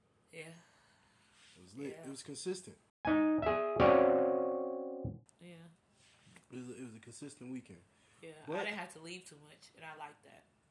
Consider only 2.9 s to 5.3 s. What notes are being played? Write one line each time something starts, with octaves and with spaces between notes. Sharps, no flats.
D#4 G#5
G#4 E5
C4 C#4 F#4 C#5 D5 F5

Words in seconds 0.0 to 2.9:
Yeah, It was lit. Yeah. It was consistent.